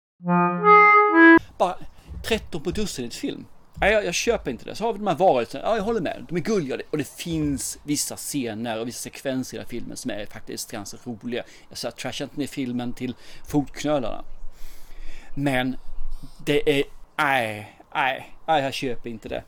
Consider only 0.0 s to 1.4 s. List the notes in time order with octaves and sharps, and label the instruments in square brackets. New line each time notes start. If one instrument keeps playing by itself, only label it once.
[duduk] F3
G#4
E4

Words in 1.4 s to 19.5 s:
bara 13 på dussinet film. Nej, jag, jag, köper inte det. Så har vi de här varelserna. Ja, jag håller med. De är gulliga och det finns vissa scener och vissa sekvenser i den här filmen som är faktiskt ganska roliga. Jag sa trashar inte ner filmen till fotknölarna. Men det är... Nej, nej, nej, jag köper inte det.